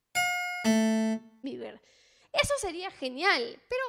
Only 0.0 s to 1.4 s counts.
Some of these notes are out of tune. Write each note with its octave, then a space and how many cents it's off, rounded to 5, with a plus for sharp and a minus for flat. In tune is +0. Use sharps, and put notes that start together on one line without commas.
F5 +45
A3 +5